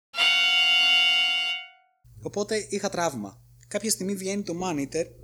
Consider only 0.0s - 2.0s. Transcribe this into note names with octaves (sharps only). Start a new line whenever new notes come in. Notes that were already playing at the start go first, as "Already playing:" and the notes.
F5 F#5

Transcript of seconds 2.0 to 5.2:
Οπότε είχα τραύμα. Κάποια στιγμή βγαίνει το Maneater